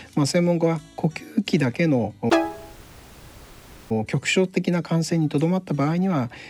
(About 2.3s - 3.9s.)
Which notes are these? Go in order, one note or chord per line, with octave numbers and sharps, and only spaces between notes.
E4 G4 G#4 D5 E5 G#5